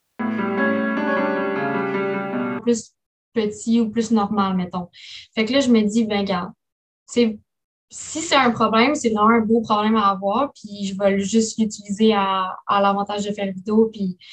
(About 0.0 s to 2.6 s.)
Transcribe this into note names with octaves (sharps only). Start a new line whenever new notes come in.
A2 B3
G3
A2 C#4
A2
G3 D4
C#4
G3 D4
G3
C#3
G3
G3
G3
B2